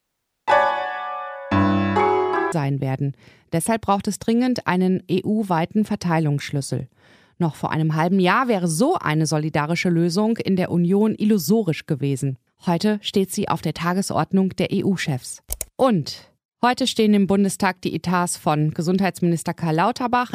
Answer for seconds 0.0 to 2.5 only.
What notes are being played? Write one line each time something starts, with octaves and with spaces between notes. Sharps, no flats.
C#5 D5 F#5 G#5 A5 B5
G2 E4
F#3 G#4 C#6
E4 G4